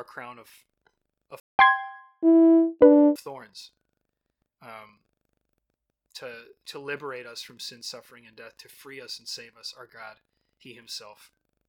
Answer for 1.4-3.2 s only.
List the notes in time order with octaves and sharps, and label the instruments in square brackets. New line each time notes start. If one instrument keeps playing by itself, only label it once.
[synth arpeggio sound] G5 C6 G#6
[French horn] E4
[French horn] D4 [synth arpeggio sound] B4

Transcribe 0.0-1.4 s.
crown of of